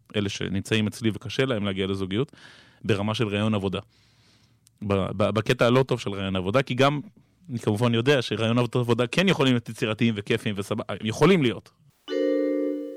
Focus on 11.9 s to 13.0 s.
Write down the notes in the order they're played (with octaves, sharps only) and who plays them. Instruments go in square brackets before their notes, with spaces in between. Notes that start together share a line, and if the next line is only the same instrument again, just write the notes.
[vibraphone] D4 F#4 A4 A#4 C5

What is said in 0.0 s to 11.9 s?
אלה שנמצאים אצלי וקשה להם להגיע לזוגיות, ברמה של ראיון עבודה. בקטע הלא טוב של ראיון עבודה, כי גם, אני כמובן יודע שראיון עבודה כן יכולים להיות יצירתיים וכיפיים וסבבה, יכולים להיות,